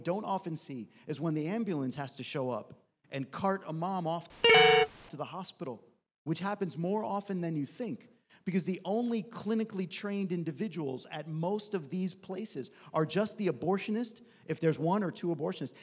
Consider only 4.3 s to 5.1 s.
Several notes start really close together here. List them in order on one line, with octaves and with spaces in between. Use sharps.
A#4 A4 F#5